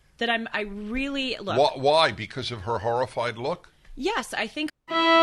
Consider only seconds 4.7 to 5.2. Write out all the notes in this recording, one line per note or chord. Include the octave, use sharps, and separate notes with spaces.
E4 E5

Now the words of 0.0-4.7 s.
That I'm. I really look. Why, why? Because of her horrified look. Yes, I think.